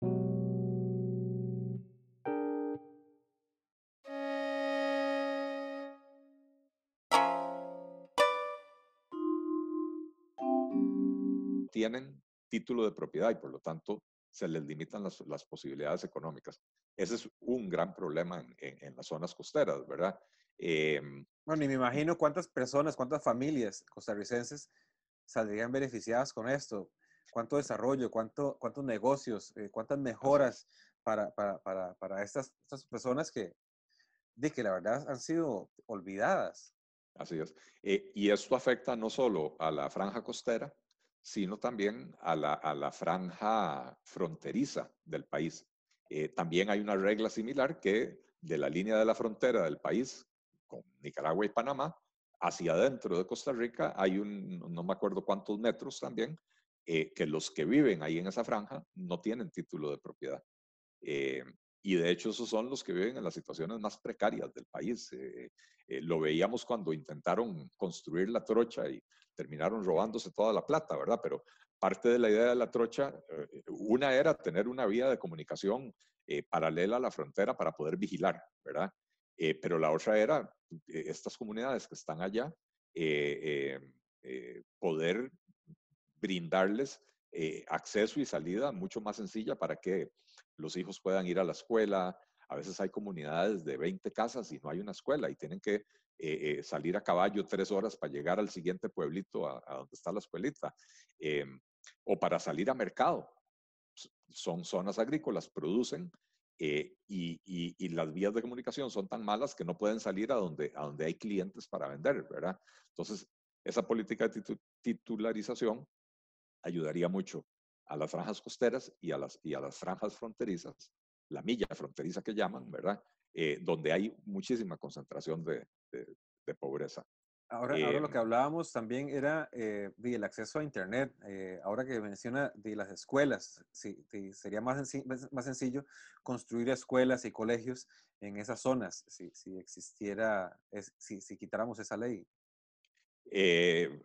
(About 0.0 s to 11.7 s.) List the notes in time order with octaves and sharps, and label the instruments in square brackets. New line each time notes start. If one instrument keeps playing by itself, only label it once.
[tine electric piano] B2 F#3 G#3 F#4 G4
D4 G#4 A#4 G5
[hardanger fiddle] C#4 D#5
[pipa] F3 C#4 A#4 E5
B4 D5
[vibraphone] D#4 F4 C6
C4 D4 F4 E5 G5
G3 B3 C#4 G4